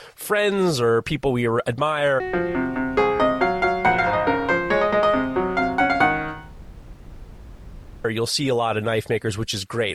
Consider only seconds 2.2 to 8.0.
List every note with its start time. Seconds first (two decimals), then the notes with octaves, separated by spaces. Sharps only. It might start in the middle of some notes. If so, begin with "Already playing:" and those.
Already playing: F#4
2.33 F3
2.55 C3
2.76 C3
2.97 C2 G#4
3.20 C3 D#5
3.41 F#3 F5
3.62 F#3 F5
3.85 A#1 F#5
3.98 F5
4.07 G#2
4.13 D#5
4.27 C#3 A#4
4.49 F3 C5
4.70 G#3 C#5
4.81 D#5
4.92 G#3 D#5
5.03 D#5
5.13 C3
5.36 F#3
5.57 C3 F5
5.78 C#4 F#5
5.90 F5
6.00 D#3 F#5